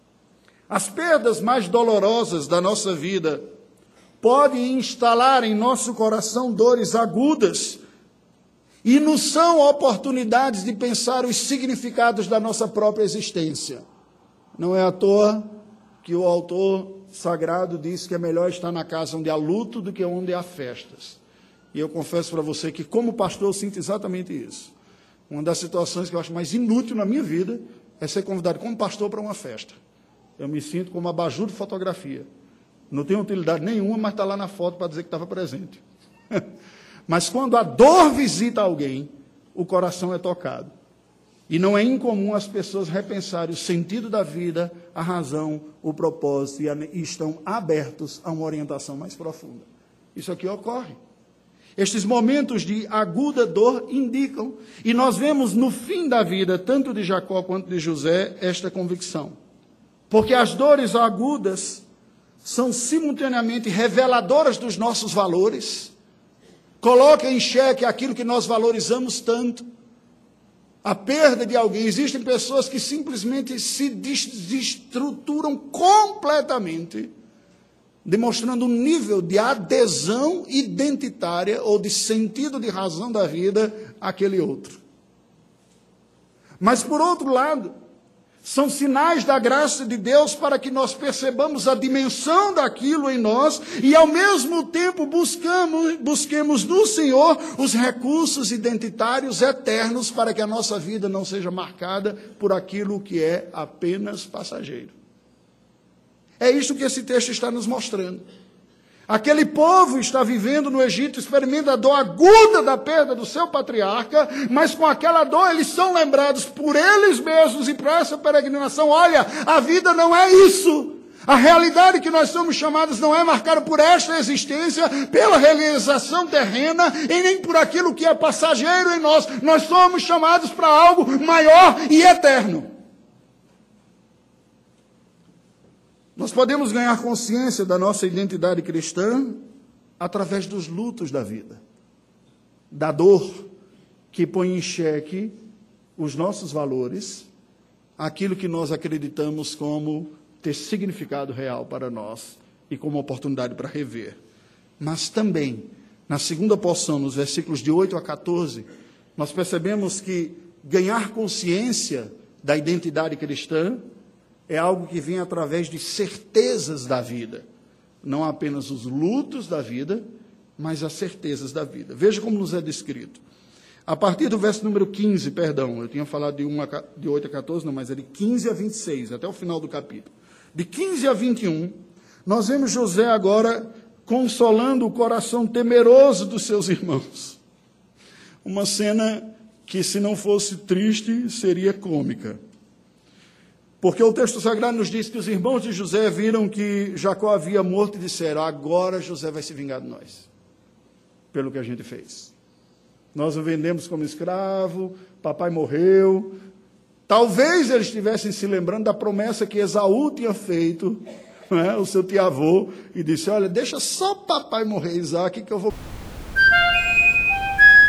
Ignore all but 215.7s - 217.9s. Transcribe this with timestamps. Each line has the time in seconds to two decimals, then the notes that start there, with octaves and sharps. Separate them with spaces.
216.36 G6
216.51 F5
216.74 D#7
217.30 G5
217.59 G#6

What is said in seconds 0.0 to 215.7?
As perdas mais dolorosas da nossa vida podem instalar em nosso coração dores agudas e nos são oportunidades de pensar os significados da nossa própria existência. Não é à toa que o autor sagrado diz que é melhor estar na casa onde há luto do que onde há festas. E eu confesso para você que, como pastor, eu sinto exatamente isso. Uma das situações que eu acho mais inútil na minha vida é ser convidado como pastor para uma festa. Eu me sinto como abajur de fotografia. Não tem utilidade nenhuma, mas está lá na foto para dizer que estava presente. mas quando a dor visita alguém, o coração é tocado. E não é incomum as pessoas repensarem o sentido da vida, a razão, o propósito e, estão abertos a uma orientação mais profunda. Isso aqui ocorre. Estes momentos de aguda dor indicam, e nós vemos no fim da vida, tanto de Jacó quanto de José, esta convicção. Porque as dores agudas são simultaneamente reveladoras dos nossos valores, colocam em xeque aquilo que nós valorizamos tanto, a perda de alguém. Existem pessoas que simplesmente se desestruturam completamente demonstrando um nível de adesão identitária ou de sentido de razão da vida àquele outro. Mas, por outro lado, são sinais da graça de Deus para que nós percebamos a dimensão daquilo em nós e, ao mesmo tempo, buscamos, busquemos no Senhor os recursos identitários eternos para que a nossa vida não seja marcada por aquilo que é apenas passageiro. É isso que esse texto está nos mostrando. Aquele povo está vivendo no Egito, experimenta a dor aguda da perda do seu patriarca, mas com aquela dor eles são lembrados por eles mesmos e por essa peregrinação: olha, a vida não é isso. A realidade que nós somos chamados não é marcada por esta existência, pela realização terrena e nem por aquilo que é passageiro em nós. Nós somos chamados para algo maior e eterno. Nós podemos ganhar consciência da nossa identidade cristã através dos lutos da vida, da dor que põe em xeque os nossos valores, aquilo que nós acreditamos como ter significado real para nós e como oportunidade para rever. Mas também, na segunda porção, nos versículos de 8 a 14, nós percebemos que ganhar consciência da identidade cristã é algo que vem através de certezas da vida. Não apenas os lutos da vida, mas as certezas da vida. Veja como nos é descrito. A partir do verso número 15, perdão, eu tinha falado de, 1 a, de 8 a 14, não, mas é de 15 a 26, até o final do capítulo. De 15 a 21, nós vemos José agora consolando o coração temeroso dos seus irmãos. Uma cena que, se não fosse triste, seria cômica. Porque o texto sagrado nos diz que os irmãos de José viram que Jacó havia morto e disseram: agora José vai se vingar de nós, pelo que a gente fez. Nós o vendemos como escravo, papai morreu. Talvez eles estivessem se lembrando da promessa que Esaú tinha feito, né, o seu tio-avô, e disse: Olha, deixa só papai morrer, Isaac, que eu vou